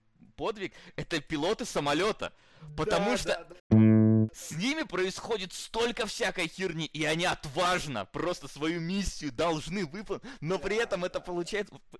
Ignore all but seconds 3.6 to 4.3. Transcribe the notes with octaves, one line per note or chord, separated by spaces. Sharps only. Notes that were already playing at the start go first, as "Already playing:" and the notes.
A2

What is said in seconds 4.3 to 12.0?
с ними происходит столько всякой херни, и они отважно просто свою миссию должны выполнить, но при Да, этом это получается